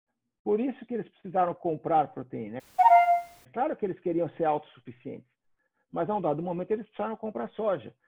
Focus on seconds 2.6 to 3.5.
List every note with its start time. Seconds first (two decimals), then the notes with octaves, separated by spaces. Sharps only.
2.79 F#5
2.84 A#5
2.90 F5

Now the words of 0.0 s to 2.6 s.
Por isso que eles precisaram comprar proteína.